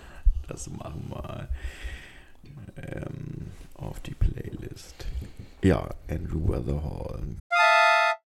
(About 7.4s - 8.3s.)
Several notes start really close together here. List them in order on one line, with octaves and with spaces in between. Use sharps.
F5 D#6 A5 E5